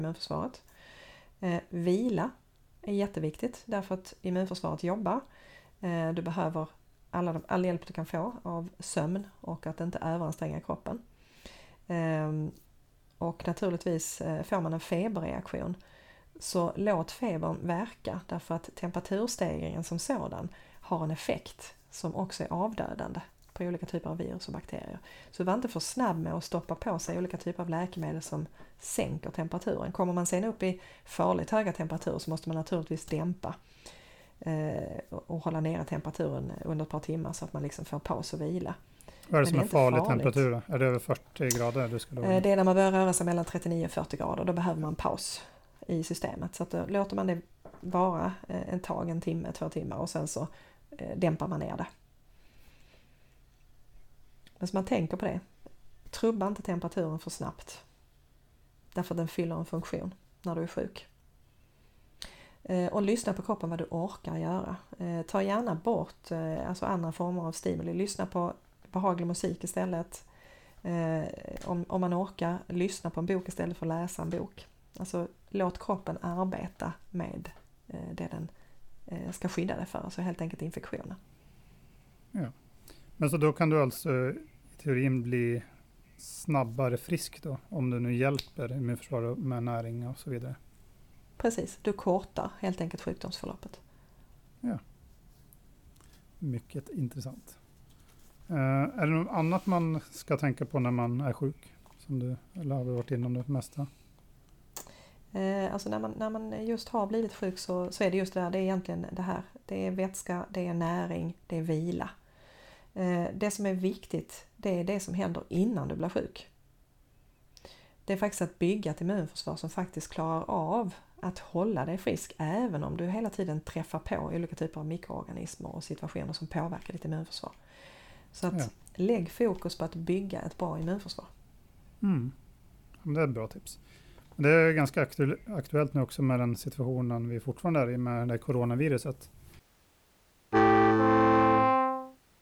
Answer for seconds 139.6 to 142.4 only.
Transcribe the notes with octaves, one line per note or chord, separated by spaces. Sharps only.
A2 G4
C4